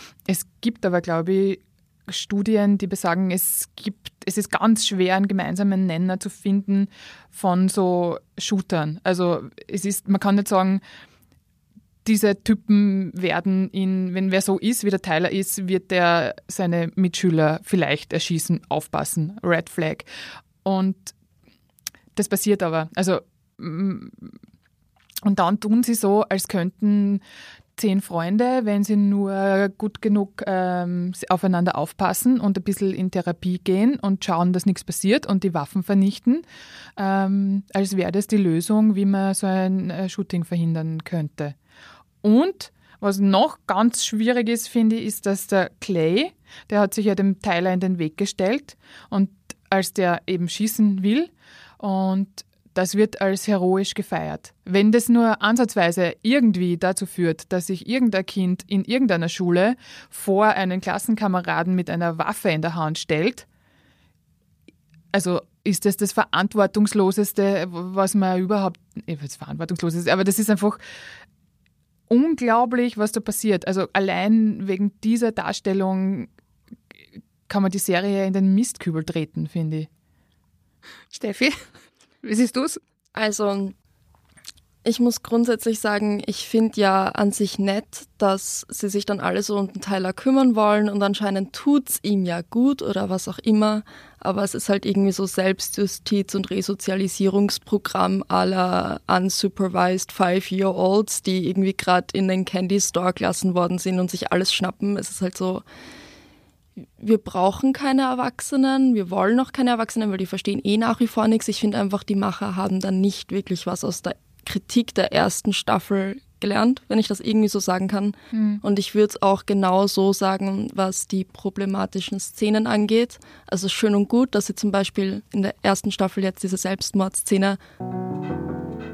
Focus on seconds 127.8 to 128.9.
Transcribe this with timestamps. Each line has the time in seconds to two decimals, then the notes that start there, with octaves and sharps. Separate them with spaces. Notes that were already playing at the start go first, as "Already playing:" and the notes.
Already playing: B2 F#3
127.91 F#3
128.11 D3
128.30 E2
128.48 E2
128.68 A3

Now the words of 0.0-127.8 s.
Es gibt aber, glaube ich, Studien, die besagen, es gibt, es ist ganz schwer, einen gemeinsamen Nenner zu finden von so Shootern. Also es ist, man kann nicht sagen, diese Typen werden ihn, wenn wer so ist, wie der Tyler ist, wird der seine Mitschüler vielleicht erschießen, aufpassen, Red Flag. Und das passiert aber. Also und dann tun sie so, als könnten zehn Freunde, wenn sie nur gut genug ähm, aufeinander aufpassen und ein bisschen in Therapie gehen und schauen, dass nichts passiert und die Waffen vernichten, ähm, als wäre das die Lösung, wie man so ein äh, Shooting verhindern könnte. Und was noch ganz schwierig ist, finde ich, ist, dass der Clay, der hat sich ja dem Tyler in den Weg gestellt und als der eben schießen will und das wird als heroisch gefeiert. Wenn das nur ansatzweise irgendwie dazu führt, dass sich irgendein Kind in irgendeiner Schule vor einen Klassenkameraden mit einer Waffe in der Hand stellt, also ist das das Verantwortungsloseste, was man überhaupt, ich weiß, verantwortungslos ist, aber das ist einfach unglaublich, was da passiert. Also allein wegen dieser Darstellung kann man die Serie in den Mistkübel treten, finde ich. Steffi? Wie siehst du es? Also, ich muss grundsätzlich sagen, ich finde ja an sich nett, dass sie sich dann alle so um den Tyler kümmern wollen und anscheinend tut's ihm ja gut oder was auch immer. Aber es ist halt irgendwie so Selbstjustiz und Resozialisierungsprogramm aller unsupervised Five-Year-Olds, die irgendwie gerade in den Candy Store gelassen worden sind und sich alles schnappen. Es ist halt so, wir brauchen keine Erwachsenen, wir wollen auch keine Erwachsenen, weil die verstehen eh nach wie vor nichts. Ich finde einfach, die Macher haben dann nicht wirklich was aus der Kritik der ersten Staffel gelernt, wenn ich das irgendwie so sagen kann. Mhm. Und ich würde es auch genau so sagen, was die problematischen Szenen angeht. Also schön und gut, dass sie zum Beispiel in der ersten Staffel jetzt diese Selbstmordszene